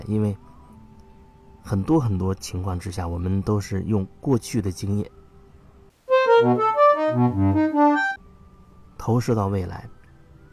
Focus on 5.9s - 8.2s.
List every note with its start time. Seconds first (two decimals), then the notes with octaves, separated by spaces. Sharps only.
6.11 C5
6.27 A#4
6.39 B2
6.58 A4
6.76 D5
6.95 D#4
7.10 B2
7.30 G2
7.54 D#4
7.72 D4
7.95 G5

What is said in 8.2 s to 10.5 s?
投射到未来，